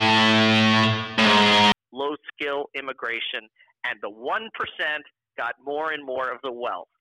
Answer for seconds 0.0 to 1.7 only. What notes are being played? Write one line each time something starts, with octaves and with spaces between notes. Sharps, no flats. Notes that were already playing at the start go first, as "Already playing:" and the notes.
Already playing: A2
A2
G#2